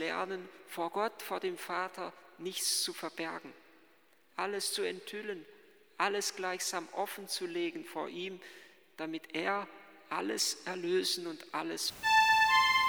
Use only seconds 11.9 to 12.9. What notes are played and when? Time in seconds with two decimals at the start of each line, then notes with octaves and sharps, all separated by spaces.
12.03 A5
12.48 C6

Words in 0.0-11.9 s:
lernen, vor Gott, vor dem Vater nichts zu verbergen, alles zu enthüllen, alles gleichsam offen zu legen vor ihm, damit er alles erlösen und alles